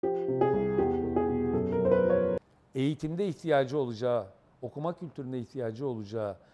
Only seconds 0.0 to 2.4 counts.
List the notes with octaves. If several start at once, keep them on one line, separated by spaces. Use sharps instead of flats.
F3 G4
C3
G#4
C2
E2 G4
E2
G#4
B2
F#2 A4
A#4
F#2
C5
B4
F3
C#5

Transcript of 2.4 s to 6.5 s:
eğitimde ihtiyacı olacağı, okuma kültüründe ihtiyacı olacağı